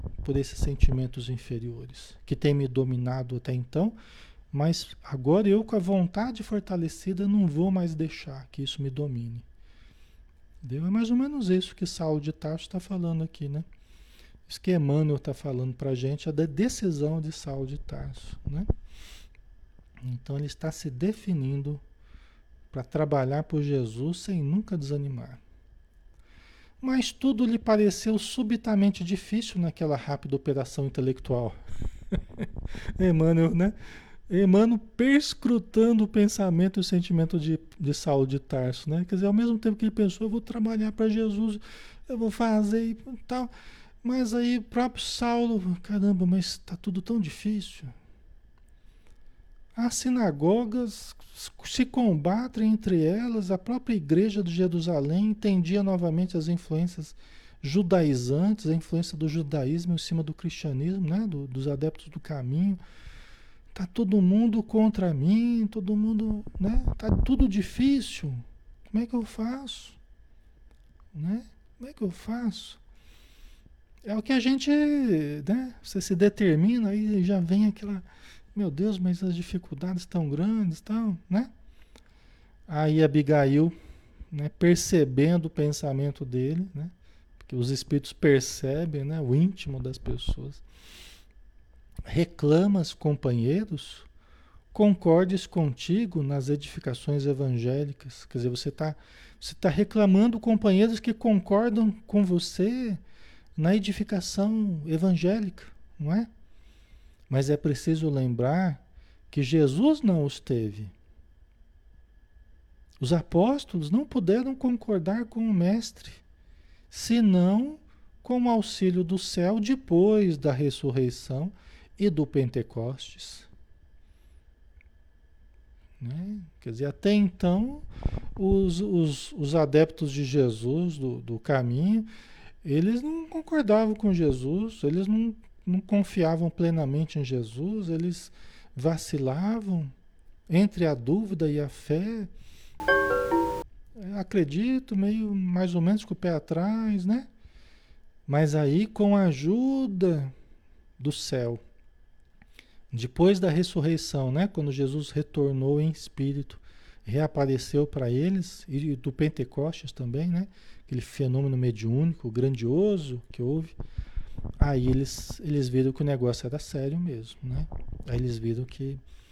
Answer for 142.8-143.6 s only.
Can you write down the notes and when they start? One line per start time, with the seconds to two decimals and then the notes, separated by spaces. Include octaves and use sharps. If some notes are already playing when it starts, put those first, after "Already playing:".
Already playing: D#4
142.88 G4 C#5
143.10 B4
143.31 E4